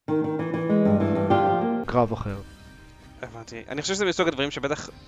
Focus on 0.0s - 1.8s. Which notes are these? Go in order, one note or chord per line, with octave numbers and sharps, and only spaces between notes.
D#3
D#3
E3
E3
G#3
G2
E3
G2
D3 F4 G4
F3
A#3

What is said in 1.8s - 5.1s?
קרב אחר. הבנתי. אני חושב שזה מסוג הדברים שבטח